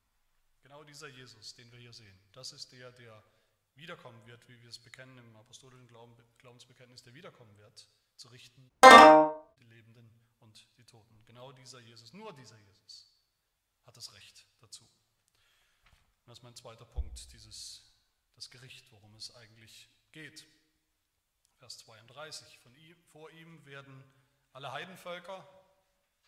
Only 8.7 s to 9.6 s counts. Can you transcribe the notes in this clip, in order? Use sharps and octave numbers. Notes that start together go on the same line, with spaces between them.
C4
A#3
D#3